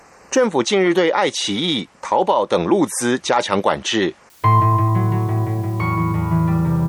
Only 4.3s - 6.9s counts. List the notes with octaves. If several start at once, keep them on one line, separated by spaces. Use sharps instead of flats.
A2 C6
A2
A2
F#3
F#3
A2
A2
A2
E2 C#6
E2
E2
E3
G3
C3